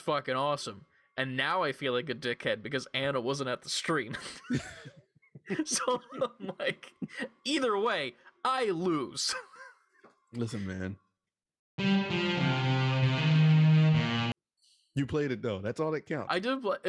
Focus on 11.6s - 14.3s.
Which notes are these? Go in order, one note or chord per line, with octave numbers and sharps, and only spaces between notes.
G3
F3
D3
C3
C3
D#3
A#2